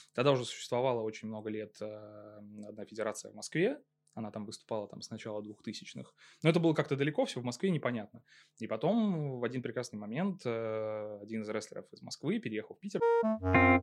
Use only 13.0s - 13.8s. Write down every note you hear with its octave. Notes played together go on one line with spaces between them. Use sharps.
A#4
A3
F#2
C4 F4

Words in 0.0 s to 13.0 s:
Тогда уже существовало очень много лет э, одна федерация в Москве, она там выступала там с начала двухтысячных. Но это было как-то далеко, все в Москве непонятно. И потом в один прекрасный момент э, один из рестлеров из Москвы переехал в Питер,